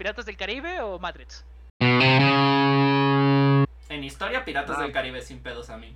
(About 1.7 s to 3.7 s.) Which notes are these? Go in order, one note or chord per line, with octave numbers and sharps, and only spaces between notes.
B2
C3
C#3